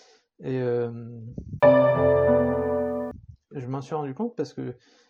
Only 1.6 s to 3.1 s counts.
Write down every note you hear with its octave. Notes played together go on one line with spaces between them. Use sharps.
C3 D5
F2
B3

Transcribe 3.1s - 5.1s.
je m'en suis rendu compte parce que